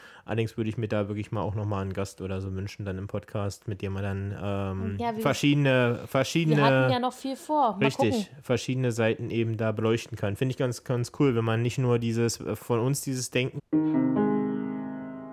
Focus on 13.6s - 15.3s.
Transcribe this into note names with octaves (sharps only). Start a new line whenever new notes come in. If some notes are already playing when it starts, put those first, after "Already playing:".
D#3
C3
G#3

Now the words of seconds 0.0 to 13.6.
Allerdings würde ich mir da wirklich mal auch nochmal einen Gast oder so wünschen, dann im Podcast, mit dem man dann ähm, Ja, verschiedene, verschiedene. Wir hatten ja noch viel vor. Mal Richtig, gucken. verschiedene Seiten eben da beleuchten kann. Finde ich ganz, ganz cool, wenn man nicht nur dieses äh, von uns dieses Denken